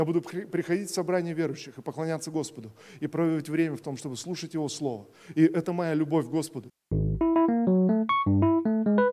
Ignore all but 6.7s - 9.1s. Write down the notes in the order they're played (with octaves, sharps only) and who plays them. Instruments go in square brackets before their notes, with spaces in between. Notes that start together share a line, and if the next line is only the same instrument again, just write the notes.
[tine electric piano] G#1
E4
E4
A#3
F#3
A3
C#6
G2
E4
A3
G#3
B4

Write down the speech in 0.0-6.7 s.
буду приходить в собрание верующих и поклоняться Господу, и проводить время в том, чтобы слушать Его Слово. И это моя любовь к Господу.